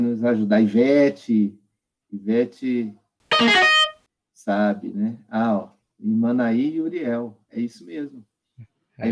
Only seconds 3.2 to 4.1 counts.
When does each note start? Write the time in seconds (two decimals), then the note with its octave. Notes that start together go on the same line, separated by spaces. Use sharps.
3.33 D#5
3.40 A#3
3.48 G#4
3.55 F#4
3.62 D#5